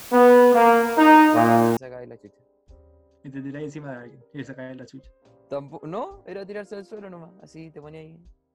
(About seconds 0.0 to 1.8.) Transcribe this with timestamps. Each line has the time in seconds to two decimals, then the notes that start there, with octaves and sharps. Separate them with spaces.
0.13 B3
0.55 A#3
0.98 D#4
1.34 A#2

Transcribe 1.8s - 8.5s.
sacabas la chucha. Y te tiráis encima de alguien y le sacáis la chucha. Tampo- no, era tirarse al suelo nomás. Así te ponías ahí.